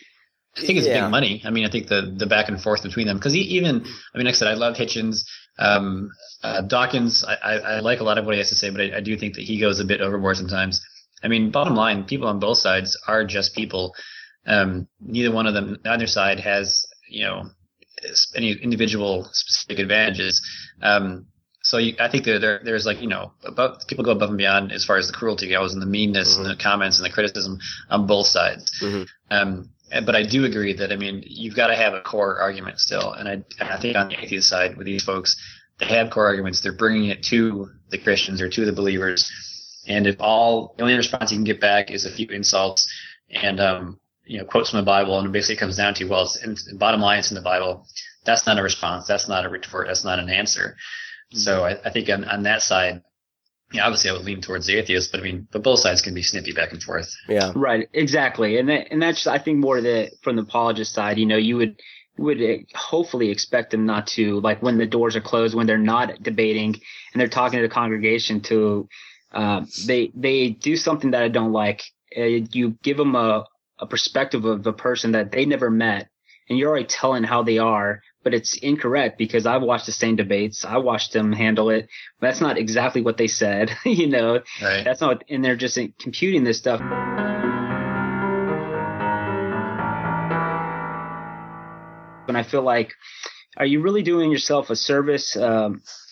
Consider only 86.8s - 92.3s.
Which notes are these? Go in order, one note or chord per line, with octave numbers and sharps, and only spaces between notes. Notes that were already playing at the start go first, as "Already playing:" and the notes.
Already playing: C2 B2
B3
G#3
B2
C2
C2
G3
D#3
G#2
G#2
G3
A2
A1
A1
E3